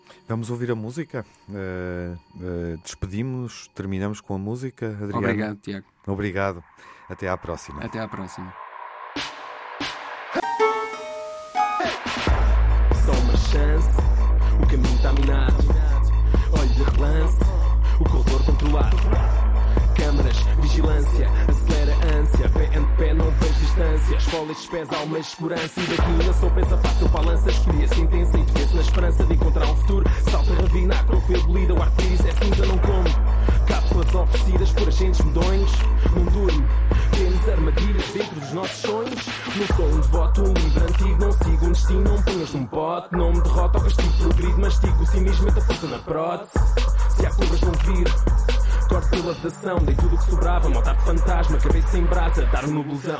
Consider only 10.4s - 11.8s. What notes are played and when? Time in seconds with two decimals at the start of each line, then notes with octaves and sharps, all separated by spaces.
10.42 G5 A#5
10.59 A4 C#5 E5
10.93 D#5
11.55 F#5 G#5 D#6